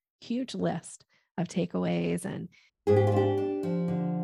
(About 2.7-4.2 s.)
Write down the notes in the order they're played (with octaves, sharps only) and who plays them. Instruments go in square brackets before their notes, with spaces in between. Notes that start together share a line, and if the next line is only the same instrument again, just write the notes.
[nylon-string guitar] G#2 G#4
G4
F4
D4 G4
D4
F3
D3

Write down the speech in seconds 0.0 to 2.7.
huge list of takeaways and